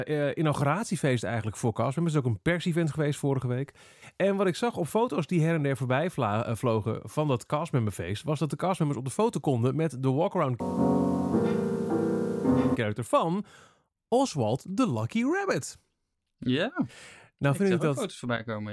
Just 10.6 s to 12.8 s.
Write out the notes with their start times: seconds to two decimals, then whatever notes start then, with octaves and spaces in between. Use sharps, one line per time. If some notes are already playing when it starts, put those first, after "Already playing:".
Already playing: F#1 E2 C#3 F#3
10.77 F#1 E2 C#3 F#3
11.32 A2 E3 G3 A#3
11.89 A2 E3 G3 A#3
12.44 F#1 E2 C3